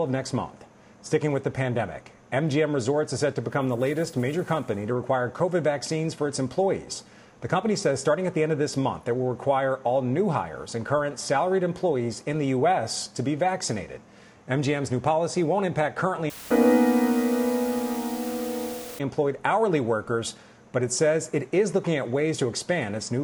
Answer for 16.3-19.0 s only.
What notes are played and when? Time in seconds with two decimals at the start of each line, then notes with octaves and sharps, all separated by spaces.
16.50 A#3 B3 C#4 D#4 A#4 B4